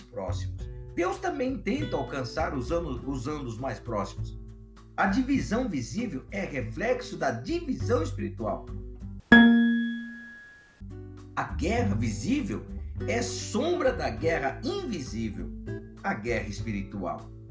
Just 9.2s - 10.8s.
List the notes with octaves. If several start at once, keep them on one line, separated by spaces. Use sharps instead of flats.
A#3 G#6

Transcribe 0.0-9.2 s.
próximos. Deus também tenta alcançar usando, usando os mais próximos. A divisão visível é reflexo da divisão espiritual.